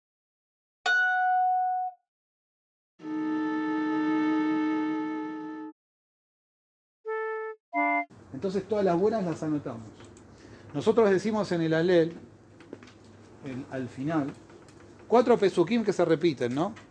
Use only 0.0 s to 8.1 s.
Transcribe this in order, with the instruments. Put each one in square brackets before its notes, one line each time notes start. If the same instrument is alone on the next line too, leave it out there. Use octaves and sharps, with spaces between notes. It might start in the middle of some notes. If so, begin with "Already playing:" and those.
[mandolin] F#5
[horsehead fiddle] D#4 A4
[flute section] A4
D4 F5 B5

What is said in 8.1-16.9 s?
Entonces todas las buenas las anotamos. Nosotros decimos en el Alel, al final, cuatro pesukim que se repiten, ¿no?